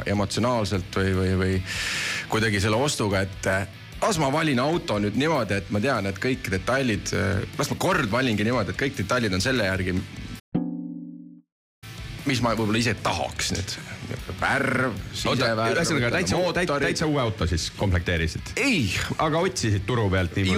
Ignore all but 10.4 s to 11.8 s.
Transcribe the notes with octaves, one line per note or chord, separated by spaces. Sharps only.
F3 B3 C#4 D4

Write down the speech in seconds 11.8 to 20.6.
mis ma võib-olla ise tahaks nüüd. värv, sisevärv. ühesõnaga täitsa, täitsa, täitsa uue auto siis komplekteerisid, ei, aga otsisid turu pealt niimoodi.